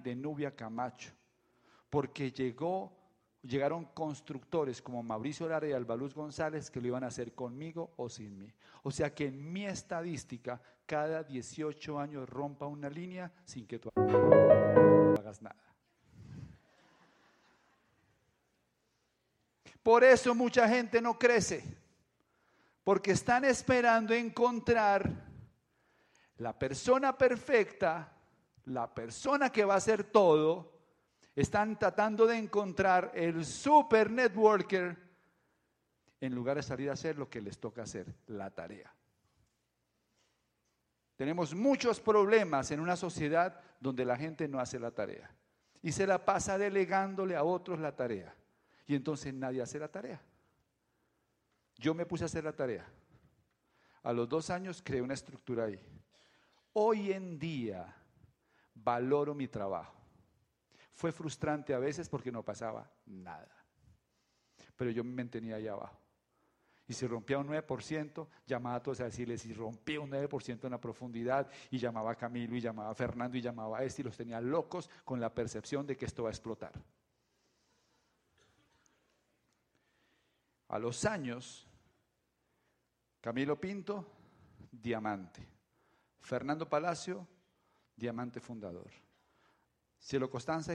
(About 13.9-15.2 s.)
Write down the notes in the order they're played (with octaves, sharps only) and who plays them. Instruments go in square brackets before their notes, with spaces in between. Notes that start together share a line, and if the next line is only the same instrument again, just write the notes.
[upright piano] G#2 F#4
B4
D#3 G#3
C#5
G#2 D#5
D#3 G#3 B4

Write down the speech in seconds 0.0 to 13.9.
de Nubia Camacho, porque llegó, llegaron constructores como Mauricio Lara y Albaluz González que lo iban a hacer conmigo o sin mí. O sea que en mi estadística, cada 18 años rompa una línea sin que tú